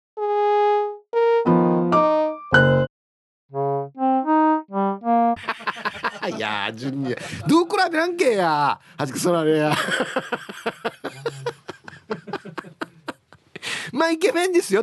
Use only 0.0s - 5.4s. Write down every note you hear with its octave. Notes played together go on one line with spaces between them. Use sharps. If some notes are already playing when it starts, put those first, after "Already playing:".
G#4
A#4
D#3 F3 B3
D#4 D6
F#1 C5 F#6
C#3
C4
D#4
G3
A#3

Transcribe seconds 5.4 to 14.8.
いやー順に。どうくらいでなんけや。はじくそられや。まあイケメンですよ。